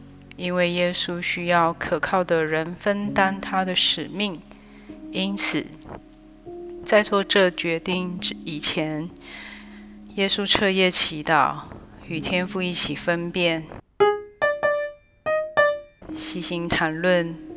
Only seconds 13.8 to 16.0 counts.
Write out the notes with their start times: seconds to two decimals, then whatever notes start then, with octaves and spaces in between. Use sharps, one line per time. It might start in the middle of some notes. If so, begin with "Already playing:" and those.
14.00 G#4
14.42 D5
14.63 D5
15.26 D#5
15.57 D5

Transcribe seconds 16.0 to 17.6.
细心谈论